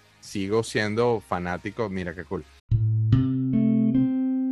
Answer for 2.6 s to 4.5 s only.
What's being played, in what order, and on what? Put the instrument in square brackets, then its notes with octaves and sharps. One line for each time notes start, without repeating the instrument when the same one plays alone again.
[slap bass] A2
C3
A3
C4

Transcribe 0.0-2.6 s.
sigo siendo fanático. Mira qué cool.